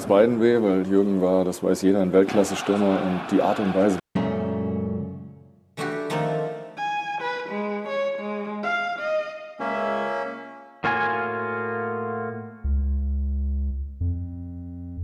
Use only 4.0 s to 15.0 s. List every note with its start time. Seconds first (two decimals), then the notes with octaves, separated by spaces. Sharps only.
4.16 C#2 F#2 A#2 A3 C#4
5.77 E3 G3 A3 D4 F#4 G4
6.10 D#3 F3 A3 A#3 C4 A4
6.77 G#5
7.21 B4
7.50 G#3
7.88 C#5
8.19 G#3
8.63 F5
8.99 D#5
9.60 C#2 A#3 C#4 E5
10.84 A2 A#3 F4 F#4 G#5
12.64 C#2
14.01 F2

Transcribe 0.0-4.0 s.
beiden weh, weil Jürgen war, das weiß jeder, ein Weltklasse-Stürmer und die Art und Weise,